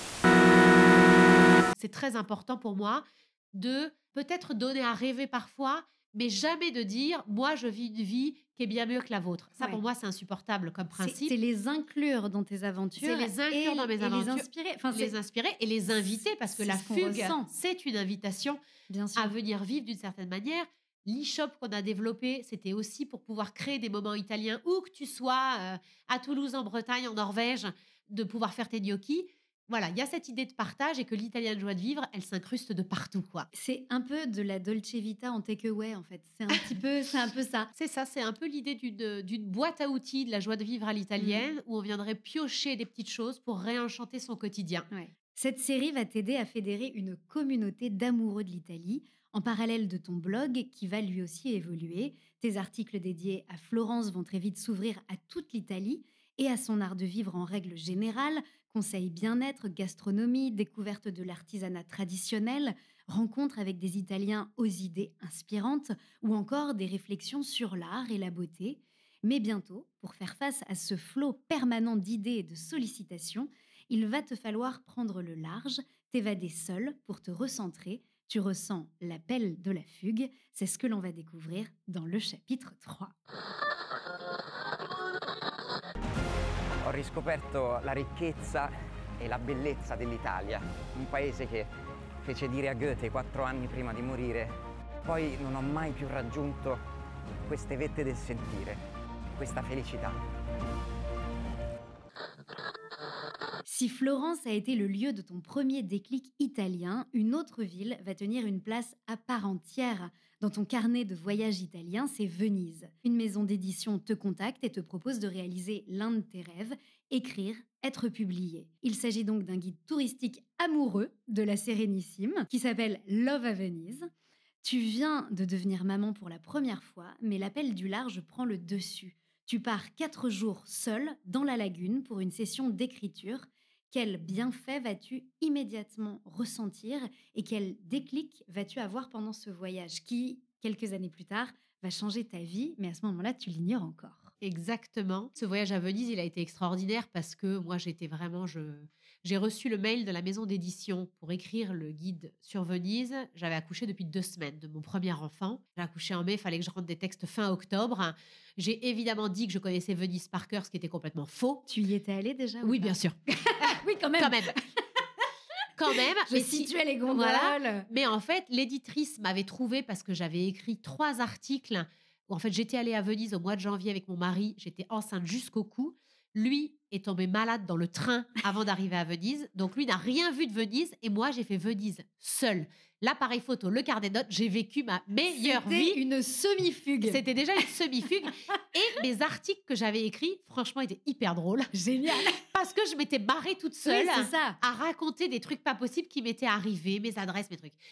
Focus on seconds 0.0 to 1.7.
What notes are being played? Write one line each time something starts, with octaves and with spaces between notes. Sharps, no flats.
F3 F#3 B3 E4 F#4 A#4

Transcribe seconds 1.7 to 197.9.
C'est très important pour moi de peut-être donner à rêver parfois, mais jamais de dire moi je vis une vie qui est bien mieux que la vôtre. Ça Ouais. pour moi c'est insupportable comme principe. c'est les inclure dans tes aventures. C'est les inclure et- dans mes et aventures. les inspirer. Enfin, les inspirer et les inviter parce que la fugue c'est une invitation bien sûr. à venir vivre d'une certaine manière. L'e-shop qu'on a développé, c'était aussi pour pouvoir créer des moments italiens où que tu sois euh, à Toulouse, en Bretagne, en Norvège, de pouvoir faire tes gnocchis. Voilà, il y a cette idée de partage et que l'italienne joie de vivre, elle s'incruste de partout, quoi. C'est un peu de la Dolce Vita en takeaway en fait. C'est un petit peu, c'est un peu ça. C'est ça, c'est un peu l'idée d'une d'une boîte à outils de la joie de vivre à l'italienne où on viendrait piocher des petites choses pour réenchanter son quotidien. Ouais. Cette série va t'aider à fédérer une communauté d'amoureux de l'Italie, en parallèle de ton blog qui va lui aussi évoluer. Tes articles dédiés à Florence vont très vite s'ouvrir à toute l'Italie et à son art de vivre en règle générale, conseils bien-être, gastronomie, découverte de l'artisanat traditionnel, rencontres avec des Italiens aux idées inspirantes ou encore des réflexions sur l'art et la beauté. Mais bientôt, pour faire face à ce flot permanent d'idées et de sollicitations, il va te falloir prendre le large, t'évader seul pour te recentrer. Tu ressens l'appel de la fugue. C'est ce que l'on va découvrir dans le chapitre 3. Ho riscoperto la ricchezza e la bellezza dell'Italia, un paese che fece dire a Goethe quattro anni prima di morire, poi non ho mai più raggiunto queste vette del sentire, questa felicità. Si Florence a été le lieu de ton premier déclic italien, une autre ville va tenir une place à part entière dans ton carnet de voyage italien, c'est Venise. Une maison d'édition te contacte et te propose de réaliser l'un de tes rêves, écrire, être publié. Il s'agit donc d'un guide touristique amoureux de la Sérénissime qui s'appelle Love à Venise. Tu viens de devenir maman pour la première fois, mais l'appel du large prend le dessus. Tu pars quatre jours seul dans la lagune pour une session d'écriture. Quel bienfait vas-tu immédiatement ressentir et quel déclic vas-tu avoir pendant ce voyage qui, quelques années plus tard, va changer ta vie, mais à ce moment-là, tu l'ignores encore. Exactement. Ce voyage à Venise, il a été extraordinaire parce que moi, j'étais vraiment, je, j'ai reçu le mail de la maison d'édition pour écrire le guide sur Venise. J'avais accouché depuis deux semaines de mon premier enfant. J'ai accouché en mai, il fallait que je rentre des textes fin octobre. J'ai évidemment dit que je connaissais Venise par cœur, ce qui était complètement faux. Tu y étais allée déjà ou Oui, bien sûr. Oui, quand même. Quand même. Quand même. Je Mais situais les gondoles. Voilà. Mais en fait, l'éditrice m'avait trouvé parce que j'avais écrit trois articles. Où en fait, j'étais allée à Venise au mois de janvier avec mon mari. J'étais enceinte jusqu'au cou. Lui est tombé malade dans le train avant d'arriver à Venise. Donc lui n'a rien vu de Venise et moi j'ai fait Venise seule. L'appareil photo, le carnet de notes, j'ai vécu ma meilleure vie. une semi-fugue. C'était déjà une semi-fugue. et mes articles que j'avais écrits, franchement, étaient hyper drôles. génial. Parce que je m'étais barrée toute seule Oui, ça. à raconter des trucs pas possibles qui m'étaient arrivés, mes adresses, mes trucs.